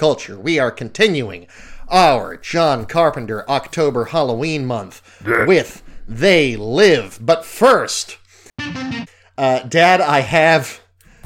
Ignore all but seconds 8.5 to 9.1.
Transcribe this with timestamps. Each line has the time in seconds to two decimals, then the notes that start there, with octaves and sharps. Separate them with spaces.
8.59 D4
8.75 C4
8.91 A#3